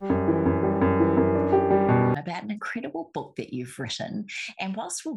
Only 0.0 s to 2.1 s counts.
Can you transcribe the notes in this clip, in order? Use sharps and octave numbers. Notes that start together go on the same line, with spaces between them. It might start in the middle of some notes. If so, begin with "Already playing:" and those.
Already playing: G3
F#2
E3
F#2
G3
F#2
E3
F#2
D4
G4
G3
B2